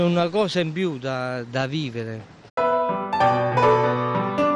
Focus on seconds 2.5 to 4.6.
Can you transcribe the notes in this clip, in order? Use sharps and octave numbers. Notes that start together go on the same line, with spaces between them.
B3 B4 E5
G3
A5
B2 D5 G5
B2
B4
A4 D5
B3
G3
D4